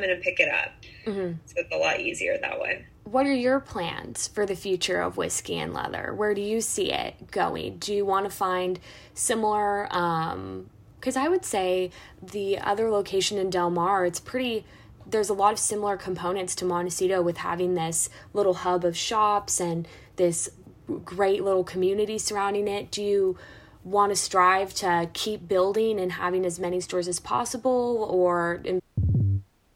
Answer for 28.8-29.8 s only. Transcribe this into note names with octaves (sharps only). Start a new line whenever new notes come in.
F2
E2
F#2
A#2
G2